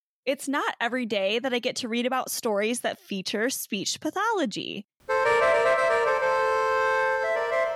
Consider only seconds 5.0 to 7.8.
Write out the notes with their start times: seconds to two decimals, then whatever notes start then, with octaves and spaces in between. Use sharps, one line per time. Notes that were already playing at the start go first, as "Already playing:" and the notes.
5.09 A4 C5
5.24 A#4 D5
5.41 C5 E5
5.52 A#4 D5
5.65 C5 E5
5.77 C5 E5
5.89 A#4 D5
6.06 A4 C5
6.21 A4 C5
7.23 E5
7.35 A#4 D5
7.51 C5 E5